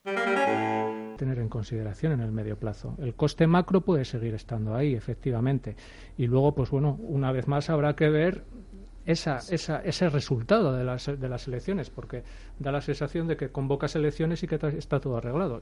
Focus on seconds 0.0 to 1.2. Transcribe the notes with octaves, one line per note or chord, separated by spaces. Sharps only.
G3
A#3
G3
C#4
A2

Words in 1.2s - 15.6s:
tener en consideración en el medio plazo. El coste macro puede seguir estando ahí, efectivamente. Y luego, pues bueno, una vez más habrá que ver esa, esa, ese resultado de las, de las elecciones, porque da la sensación de que convocas elecciones y que está todo arreglado.